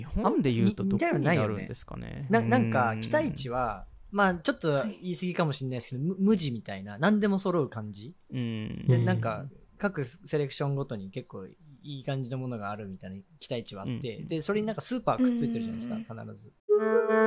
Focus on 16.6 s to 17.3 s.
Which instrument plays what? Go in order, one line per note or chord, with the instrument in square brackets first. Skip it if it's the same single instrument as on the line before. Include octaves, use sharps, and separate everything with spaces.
[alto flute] G#4
[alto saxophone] A3
[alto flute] A#4
[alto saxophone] A3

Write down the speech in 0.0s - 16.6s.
日本で言うとあどこになるんですかね。ななんかう、期待値は、まあちょっと言い過ぎかもしれないですけど、無無地みたいな、何でも揃う感じうん。で、うんなんか、各セレクションごとに結構いい感じのものがあるみたいな期待値はあって、うんで、それになんかスーパーくっついてるじゃないですうんか、必ず。